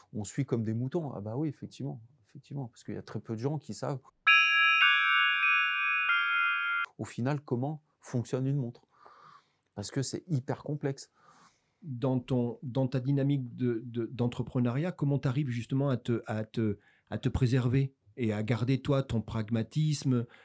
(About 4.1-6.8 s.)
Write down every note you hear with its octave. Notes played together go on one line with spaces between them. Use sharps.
E6 G#6 D7 D#7 F7
D6 F#6 G6 C#7 D#7 F7
D#7
F6 C7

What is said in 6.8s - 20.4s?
au final comment fonctionne une montre, parce que c'est hyper complexe. Dans, ton, dans ta dynamique d'entrepreneuriat, de, comment tu arrives justement à te, à, te, à te préserver et à garder toi ton pragmatisme,